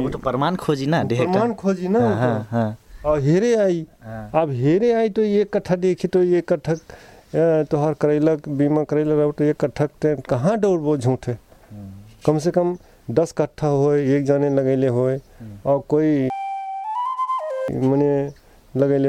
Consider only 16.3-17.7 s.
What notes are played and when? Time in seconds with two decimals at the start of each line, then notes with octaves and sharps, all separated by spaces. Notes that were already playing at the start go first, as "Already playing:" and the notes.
Already playing: G5
16.84 A5
16.95 B5
17.06 C6
17.17 C6
17.28 C6
17.39 D#5
17.50 C5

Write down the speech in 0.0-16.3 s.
अब तो प्रमाण खोजी ना ढेर प्रमाण खोजी ना हाँ हाँ हाँ। और हेरे आई। हाँ। अब हेरे आई तो एक कट्ठा देखी तो एक कट्ठक अ, तोहार करेला बीमा करेला रहो तो एक कट्ठक ते कहाँ दौड़बो झूठे? हम्म, कम से कम दस कट्ठा होए एक जाने लगैले होए और कोई